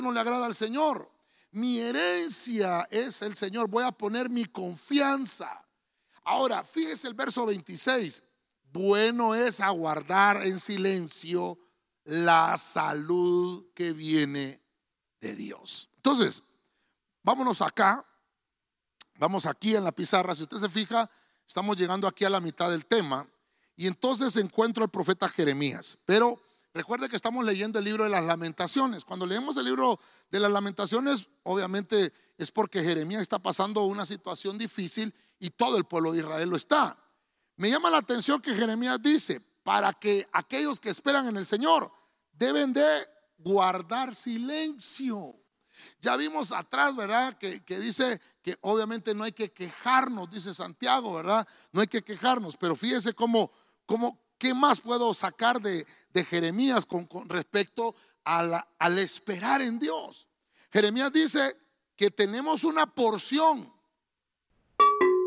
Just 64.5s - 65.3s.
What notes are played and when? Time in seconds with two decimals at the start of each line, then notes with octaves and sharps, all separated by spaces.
64.80 G#4
65.01 F#4